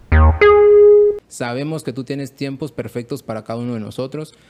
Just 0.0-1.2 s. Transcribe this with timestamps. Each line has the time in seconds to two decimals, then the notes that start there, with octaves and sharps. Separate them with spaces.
0.12 D#2
0.41 G#4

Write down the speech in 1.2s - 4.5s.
Sabemos que tú tienes tiempos perfectos para cada uno de nosotros.